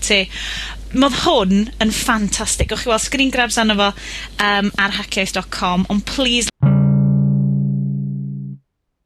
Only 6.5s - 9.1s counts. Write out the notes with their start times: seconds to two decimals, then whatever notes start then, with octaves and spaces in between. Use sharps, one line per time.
6.63 C#3 G3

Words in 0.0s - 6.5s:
i ti. Modd hwn yn ffantastig. Gwch chi weld screen grabs arno fo um, ar hackiaeth.com, ond please